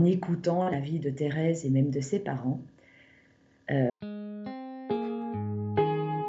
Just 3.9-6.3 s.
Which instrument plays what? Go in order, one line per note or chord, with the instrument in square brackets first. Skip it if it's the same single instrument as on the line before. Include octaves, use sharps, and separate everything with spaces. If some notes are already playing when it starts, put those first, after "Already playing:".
[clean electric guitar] G#3
C4
[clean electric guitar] A#3 [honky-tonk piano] G#4
[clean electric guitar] G#2
[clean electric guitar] D#3 [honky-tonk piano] G#4